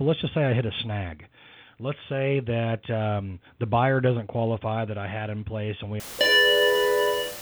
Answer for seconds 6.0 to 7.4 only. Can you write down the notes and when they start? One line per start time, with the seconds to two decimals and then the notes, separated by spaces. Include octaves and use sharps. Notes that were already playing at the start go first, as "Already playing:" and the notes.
6.21 E4 G#4 B4 D5